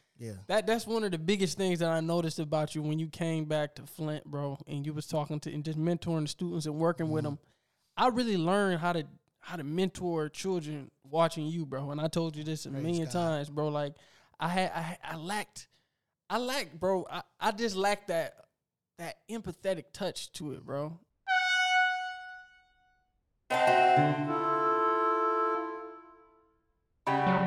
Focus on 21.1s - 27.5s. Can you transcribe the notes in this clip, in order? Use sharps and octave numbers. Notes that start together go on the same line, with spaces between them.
F#5
C4 D#4 F#5 A5
F#4 E5
D3
E4 F4 A4
C#3 G3 F#5 G5 B5
F#3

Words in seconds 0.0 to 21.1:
Yeah. that that's one of the biggest things that I noticed about you when you came back to Flint, bro, and you was talking to and just mentoring the students and working with mm-hmm. them. I really learned how to how to mentor children watching you, bro. And I told you this a million God. times, bro. Like I had I, I lacked I lacked, bro. I, I just lacked that that empathetic touch to it, bro.